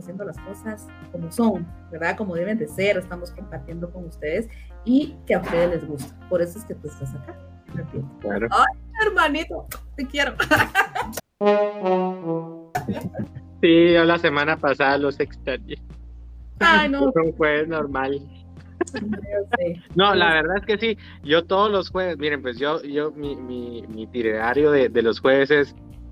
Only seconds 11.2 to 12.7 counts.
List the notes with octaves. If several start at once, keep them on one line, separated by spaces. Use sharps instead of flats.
G#3
F#3
E3